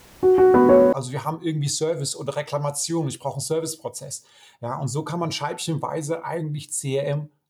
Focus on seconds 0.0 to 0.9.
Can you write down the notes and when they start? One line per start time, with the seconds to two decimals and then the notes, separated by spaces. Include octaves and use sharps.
0.23 F#4
0.38 F#4
0.54 B3
0.69 C#5